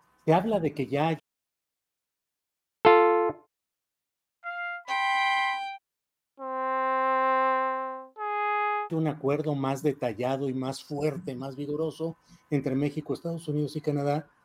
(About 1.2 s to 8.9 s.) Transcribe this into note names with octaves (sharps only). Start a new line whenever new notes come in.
F4 A4
F5
G5 B5 C6
C4
G#4